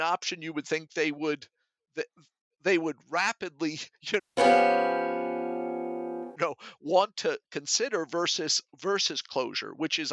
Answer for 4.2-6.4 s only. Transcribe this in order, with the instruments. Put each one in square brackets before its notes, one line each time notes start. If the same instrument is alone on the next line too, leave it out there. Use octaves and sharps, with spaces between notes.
[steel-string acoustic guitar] F3 B3 C#4 G4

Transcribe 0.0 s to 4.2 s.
option you would think they would that they would rapidly, you